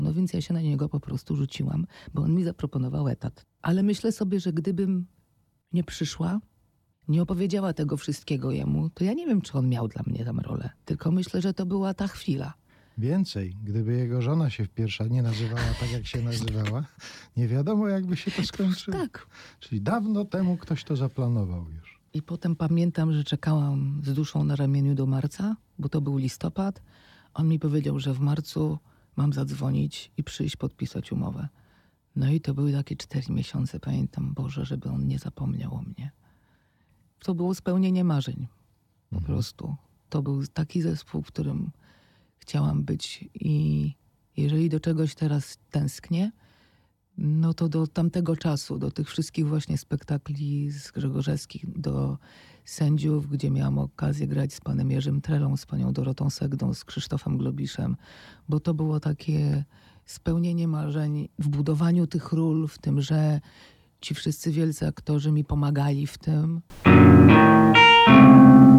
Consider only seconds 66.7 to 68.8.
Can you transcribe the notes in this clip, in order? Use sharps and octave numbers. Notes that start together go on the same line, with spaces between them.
F#2 A#2 D3
A2 D#3
A#4
C#2 G2 C3 A3